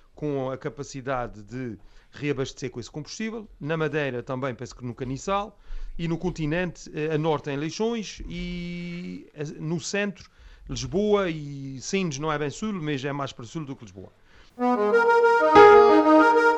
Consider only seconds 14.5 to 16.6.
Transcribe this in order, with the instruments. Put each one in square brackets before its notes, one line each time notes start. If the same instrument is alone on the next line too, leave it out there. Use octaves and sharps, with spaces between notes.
[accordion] B3
G#3
A#4
A#4
A#4
D#4
[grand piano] G#4 [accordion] A#4
[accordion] A#3
D#4
D#4
A#4
A#4